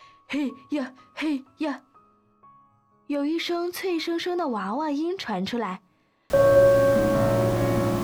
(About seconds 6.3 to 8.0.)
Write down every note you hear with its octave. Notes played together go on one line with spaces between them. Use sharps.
A#1 C#5
F#3
C#4
G#2
A#1
F#3
C#4
G#2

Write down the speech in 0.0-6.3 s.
：“嘿呀嘿呀！”有一声脆生生的娃娃音传出来